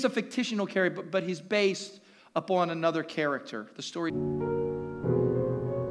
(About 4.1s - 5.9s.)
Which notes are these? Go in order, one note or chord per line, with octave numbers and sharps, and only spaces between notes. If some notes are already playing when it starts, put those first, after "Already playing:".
Already playing: F#2 D3 F#3 A#3
A#4
F1 E2 B2 G#3 C4 B4
C5
C#5